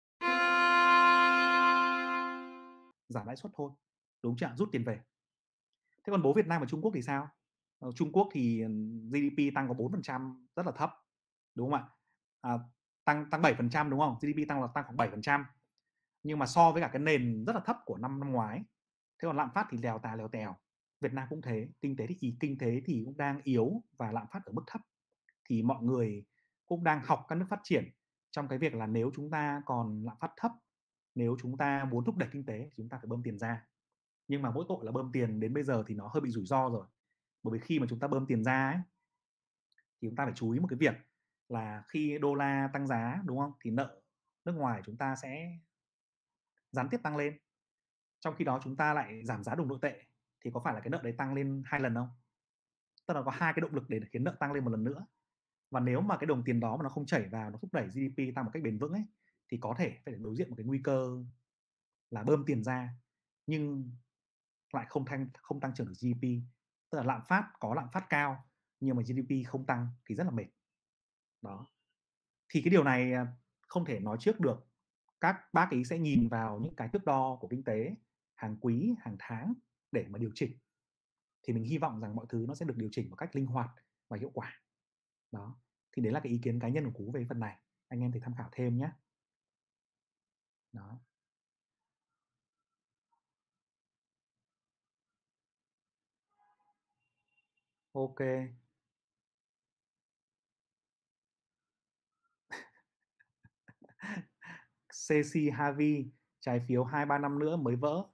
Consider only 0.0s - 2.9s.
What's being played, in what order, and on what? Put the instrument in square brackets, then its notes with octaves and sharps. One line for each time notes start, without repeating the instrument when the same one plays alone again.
[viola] C4 F4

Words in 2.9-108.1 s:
giảm lãi suất thôi. Đúng chưa? Rút tiền về. Thế còn bố Việt Nam và Trung Quốc thì sao? Ở Trung Quốc thì ừ, GDP tăng có 4% rất là thấp. Đúng không ạ? À, tăng tăng 7% đúng không? GDP tăng là tăng khoảng 7%. Nhưng mà so với cả cái nền rất là thấp của năm năm ngoái. Thế còn lạm phát thì lèo tà lèo tèo. Việt Nam cũng thế, kinh tế thì kinh tế thì cũng đang yếu và lạm phát ở mức thấp. Thì mọi người cũng đang học các nước phát triển trong cái việc là nếu chúng ta còn lạm phát thấp, nếu chúng ta muốn thúc đẩy kinh tế chúng ta phải bơm tiền ra. Nhưng mà mỗi tội là bơm tiền đến bây giờ thì nó hơi bị rủi ro rồi. Bởi vì khi mà chúng ta bơm tiền ra ấy, thì chúng ta phải chú ý một cái việc là khi đô la tăng giá đúng không thì nợ nước ngoài chúng ta sẽ gián tiếp tăng lên trong khi đó chúng ta lại giảm giá đồng nội tệ thì có phải là cái nợ đấy tăng lên hai lần không tức là có hai cái động lực để khiến nợ tăng lên một lần nữa và nếu mà cái đồng tiền đó mà nó không chảy vào, nó thúc đẩy GDP tăng một cách bền vững ấy, thì có thể phải đối diện một cái nguy cơ là bơm tiền ra, nhưng lại không tăng không tăng trưởng được GDP tức là lạm phát có lạm phát cao, nhưng mà GDP không tăng thì rất là mệt. Đó. Thì cái điều này à, không thể nói trước được. Các bác ấy sẽ nhìn vào những cái thước đo của kinh tế hàng quý, hàng tháng để mà điều chỉnh. Thì mình hy vọng rằng mọi thứ nó sẽ được điều chỉnh một cách linh hoạt và hiệu quả đó, thì đấy là cái ý kiến cá nhân của cú về phần này. Anh em thì tham khảo thêm nhé đó. Ok. CC Harvey, trái phiếu hai, ba năm nữa mới vỡ.